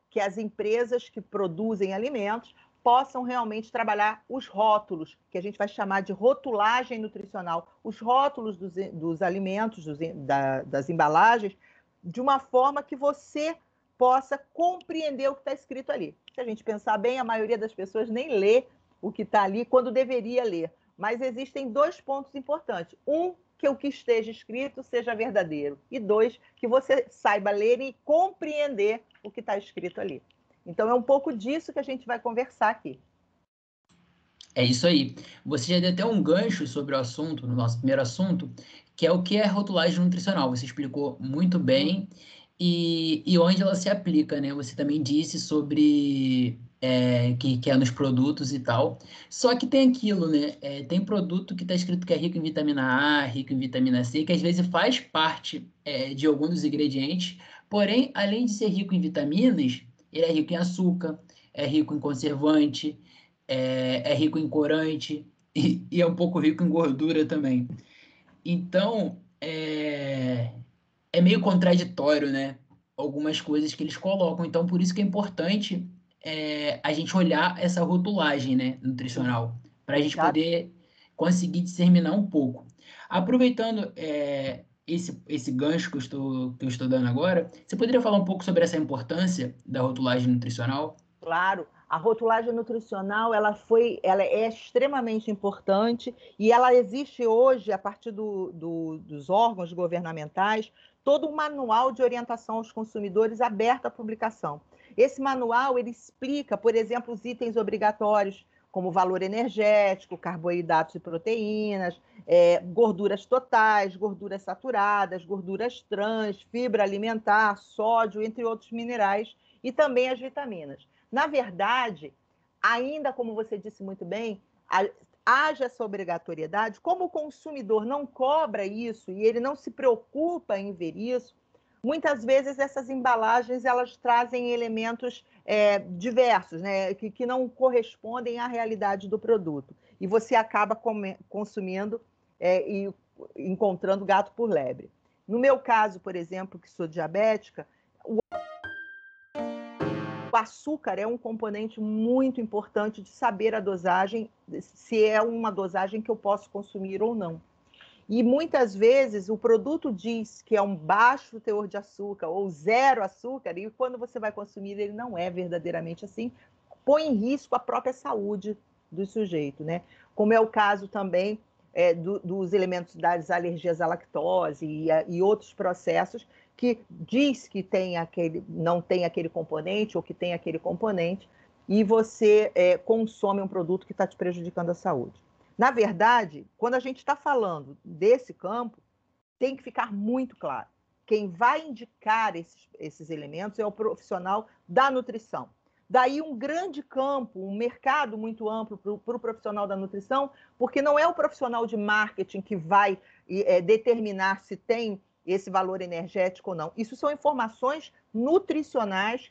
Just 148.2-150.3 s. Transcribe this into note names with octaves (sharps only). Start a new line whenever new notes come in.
D#5 F5
G6
A#3 D4
A2 C3 D#3 F3 G#3